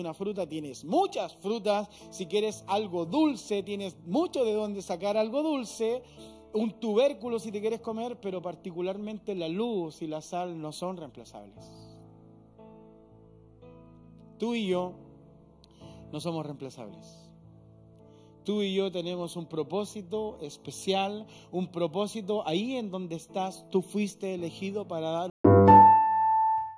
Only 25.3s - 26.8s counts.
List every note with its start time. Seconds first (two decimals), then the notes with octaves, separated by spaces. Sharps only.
25.44 G2
25.68 A5